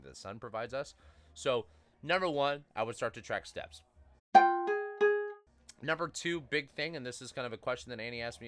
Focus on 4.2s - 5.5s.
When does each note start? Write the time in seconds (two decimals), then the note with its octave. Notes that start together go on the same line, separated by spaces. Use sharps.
4.34 F4 G5
4.67 G#4
5.01 G#4